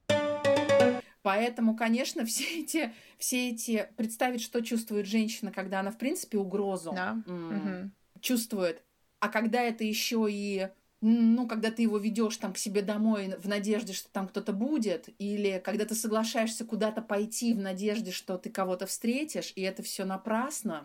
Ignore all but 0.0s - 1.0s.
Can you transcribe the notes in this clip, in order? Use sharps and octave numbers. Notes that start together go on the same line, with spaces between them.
D4
C#4
D4
C#4
B3